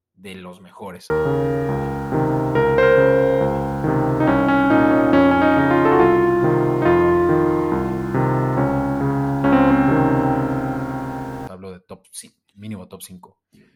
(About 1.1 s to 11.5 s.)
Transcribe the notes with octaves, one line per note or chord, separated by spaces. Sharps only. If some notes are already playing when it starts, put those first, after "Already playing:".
Already playing: D#2 A#4
C#3
C#2
C3 D#3
C#2 A#4
C5
A#4
C#3
C#2
C3 D#3
D#4
C2 C#4
C#4
A#2 D#4
C#4
F2 C#4
C#4
D#4
C#3 D#4
F4
A4
F#4
C2 F4
C3 D#3
D#4
F2 F4
D#3
C2
C3 D#3
C#2 C#4
C#3
C#2 C#4
C4
C4
C3 D#3